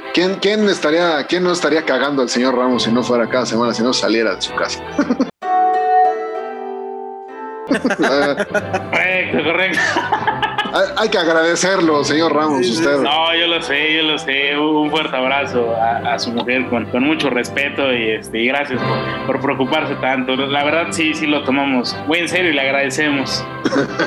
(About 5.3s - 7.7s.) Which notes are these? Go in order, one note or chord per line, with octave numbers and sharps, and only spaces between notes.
A3 E4 F#4 G4 F#5
F#4 F#5
E4 E5
B3 F#4 G4 A4 G5
C4 E4 A4